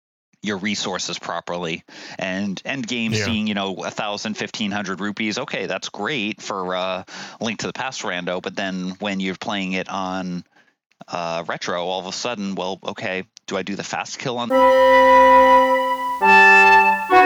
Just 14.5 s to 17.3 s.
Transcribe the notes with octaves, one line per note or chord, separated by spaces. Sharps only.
C4 B5
G3 A5
B3 D4 E4 F#4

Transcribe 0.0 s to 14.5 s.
your resources properly and end game yeah. seeing you know a thousand fifteen hundred rupees okay that's great for uh, link to the past rando but then when you're playing it on uh, retro all of a sudden well okay Do I do the fast kill on